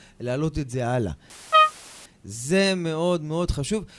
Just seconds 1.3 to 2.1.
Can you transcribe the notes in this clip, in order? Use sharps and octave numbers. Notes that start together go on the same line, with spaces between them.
D#5